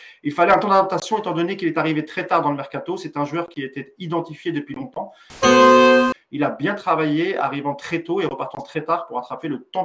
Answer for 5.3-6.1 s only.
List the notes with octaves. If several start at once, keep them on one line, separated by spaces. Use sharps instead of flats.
B3 F#4 A4 C5